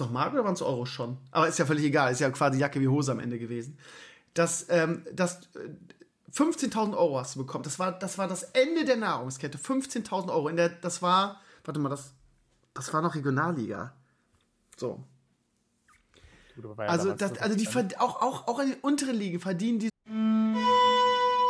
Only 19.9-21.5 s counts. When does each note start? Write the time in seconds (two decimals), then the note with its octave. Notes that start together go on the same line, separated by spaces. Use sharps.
20.09 A3
20.57 B4